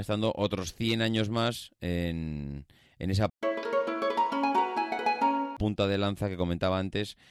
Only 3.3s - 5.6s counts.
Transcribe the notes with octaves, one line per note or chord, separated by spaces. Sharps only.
E4 C#5
B4
A#4
C#5
E4 B4
C#5
B4
A#5
C#4 B5
G#5
F#4 B4 A#5
E4 G#5
F#5
B4
G#5
C#4 A#5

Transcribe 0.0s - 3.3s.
estando otros 100 años más en en esa